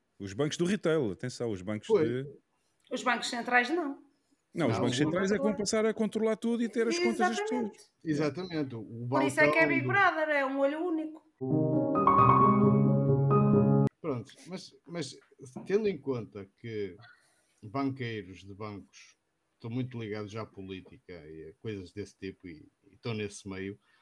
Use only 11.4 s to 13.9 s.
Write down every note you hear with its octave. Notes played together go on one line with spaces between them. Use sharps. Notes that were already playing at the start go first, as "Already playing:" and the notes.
Already playing: C3
D#3
C#4
G3 D#6
C#6
C3 D#6
C#6
G#3
C#3
C#4
C#3
G#3 D#6
C#3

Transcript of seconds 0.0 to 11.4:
Os bancos do retail, atenção, os bancos Pois. de. Os bancos centrais não. Não, os Não, bancos o- centrais é que vão passar a controlar tudo e ter as contas das pessoas. Exatamente. Exatamente, o Por isso é que é Big balcão do- Brother, é um olho único.